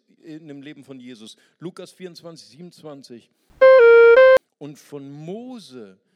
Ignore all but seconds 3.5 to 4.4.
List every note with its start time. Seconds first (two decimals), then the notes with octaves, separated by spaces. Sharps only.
3.62 C5
3.79 A#4
4.16 C5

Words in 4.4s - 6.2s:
Und von Mose